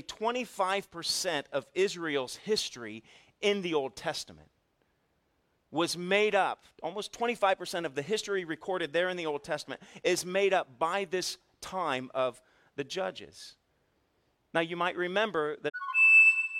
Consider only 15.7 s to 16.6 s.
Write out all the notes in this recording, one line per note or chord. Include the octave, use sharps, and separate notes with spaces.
F#6
C#6
C6
E7